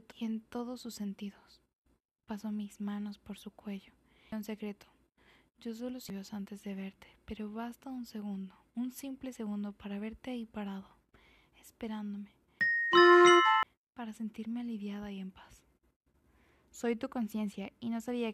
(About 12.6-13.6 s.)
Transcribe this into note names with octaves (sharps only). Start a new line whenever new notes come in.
A#6
F4 C6 E6 A6
E6 C7 F#7
A5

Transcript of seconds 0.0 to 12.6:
ti en todos sus sentidos. Paso mis manos por su cuello. Un secreto. Yo solo soy Dios antes de verte, pero basta un segundo, un simple segundo para verte ahí parado, esperándome,